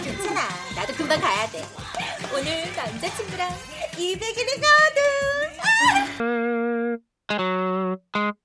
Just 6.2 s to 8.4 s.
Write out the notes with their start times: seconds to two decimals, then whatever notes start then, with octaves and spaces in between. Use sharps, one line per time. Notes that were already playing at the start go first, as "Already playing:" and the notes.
Already playing: A#3
7.30 G#3
7.39 F#3
8.15 G#3